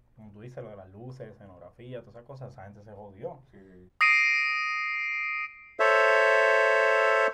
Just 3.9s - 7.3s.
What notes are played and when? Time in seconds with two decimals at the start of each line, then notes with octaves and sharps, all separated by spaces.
4.01 D#6 A#6 C7 D7 D#7
5.80 A4 C5 C#5 E5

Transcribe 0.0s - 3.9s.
como tú dices, lo de las luces, escenografía, todas esas cosas, esa gente se jodió. sí, sí.